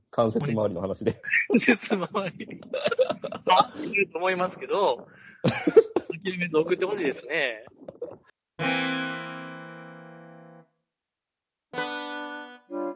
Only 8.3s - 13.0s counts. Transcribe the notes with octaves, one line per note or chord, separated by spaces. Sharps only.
E3 A#3 C4
B3 D4 B4
G3 D4 F4 C#5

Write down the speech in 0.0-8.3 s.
関節周りの話で。ですまわり。あ、いると思いますけど、諦めず送ってほしいですね。